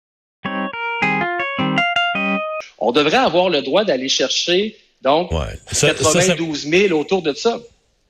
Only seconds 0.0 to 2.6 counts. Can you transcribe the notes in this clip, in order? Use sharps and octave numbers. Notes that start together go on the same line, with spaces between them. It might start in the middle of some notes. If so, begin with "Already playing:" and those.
G3 C4 D#4 C#5
A#4
D#3 G3 C4 G#4
F4
C#5
D#3 G3 C4
F5
F5
G3 C#4 D#5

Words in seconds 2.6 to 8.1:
On devrait avoir le droit d'aller chercher, donc, 92 000 autour de ça.